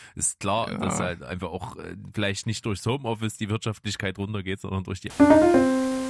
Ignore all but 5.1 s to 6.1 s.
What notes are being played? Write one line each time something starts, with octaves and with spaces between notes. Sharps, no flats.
D4
D#4
F4
C4